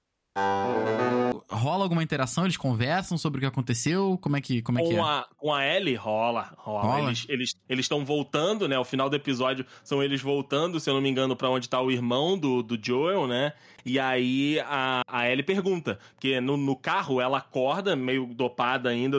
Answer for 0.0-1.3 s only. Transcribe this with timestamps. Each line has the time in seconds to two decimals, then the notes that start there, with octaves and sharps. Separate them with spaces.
0.36 G2
0.64 B2
0.73 A2
0.85 A2
0.98 B2
1.10 B2